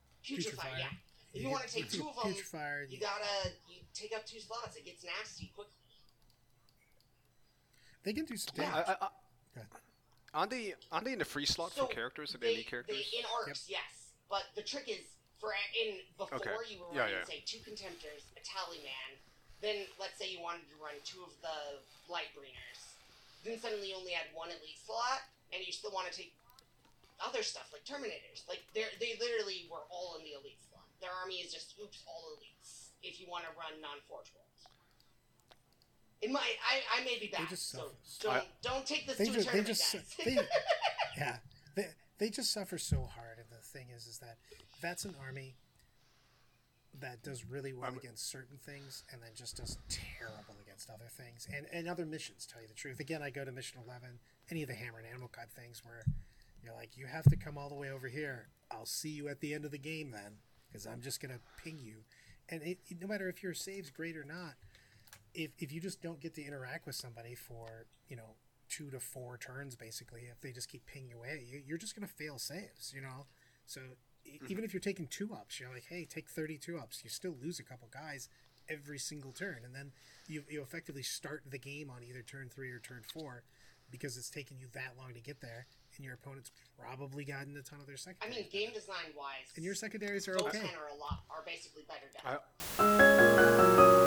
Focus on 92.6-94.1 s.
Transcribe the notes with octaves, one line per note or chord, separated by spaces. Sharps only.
G#3 E6
C#4 G#6
A#2 G#6
A#2 F#6
F#3 E6
C#4 D#6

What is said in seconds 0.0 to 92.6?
Putrefy, Putrefy. yeah. If you want to take two of them, Putrefire, you gotta you take up two slots. It gets nasty quickly. They can do some Yeah, damage. I, I, aren't they aren't they in the free slot So for characters, like they, elite characters? They, in arcs, yes. But the trick is, for in before Okay. you were Yeah, running, yeah. say, two contemptors, a Tallyman. Then let's say you wanted to run two of the light greeners. Then suddenly you only had one elite slot, and you still want to take other stuff like Terminators. Like they they literally were all in the elite slot. Their army is just oops all elites. If you want to run non-forge worlds. It might. I, I may be bad. just so don't I- don't take this they to a just they just guys. they yeah they they just suffer so hard and the thing is is that that's an army that does really well I'm- against certain things and then just does terrible against other things and and other missions tell you the truth again i go to mission 11 any of the hammer and animal cod things where you're like you have to come all the way over here i'll see you at the end of the game then because i'm just gonna ping you. And it, no matter if your save's great or not if if you just don't get to interact with somebody for you know two to four turns basically if they just keep pinging you away you, you're just going to fail saves you know? So e- mm-hmm. even if you're taking two ups you're like hey take 32 ups you still lose a couple guys every single turn and then you, you effectively start the game on either turn three or turn four because it's taken you that long to get there and your opponent's probably gotten a ton of their secondaries. I mean, game design wise, and your secondaries are those okay ten are a lot are basically better done. I-